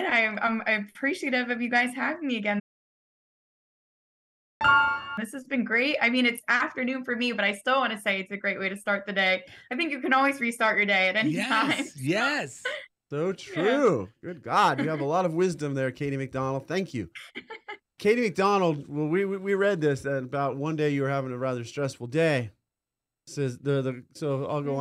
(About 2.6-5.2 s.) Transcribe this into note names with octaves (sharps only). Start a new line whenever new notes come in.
A5 C#6 F6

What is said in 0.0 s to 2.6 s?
I, I'm appreciative of you guys having me again.